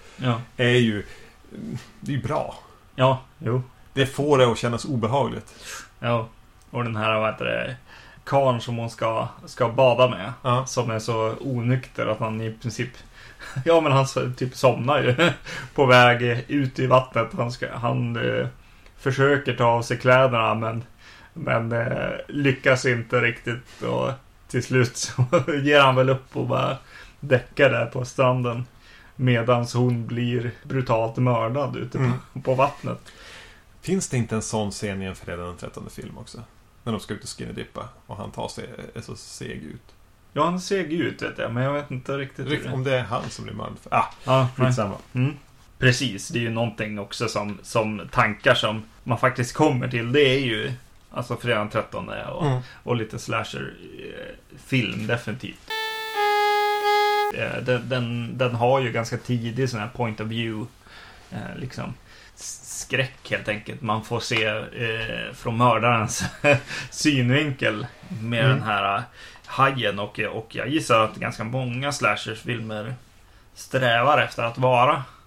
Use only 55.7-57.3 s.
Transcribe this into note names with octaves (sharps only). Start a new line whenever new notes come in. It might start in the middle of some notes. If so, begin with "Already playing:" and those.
Already playing: A4
G#4
G#4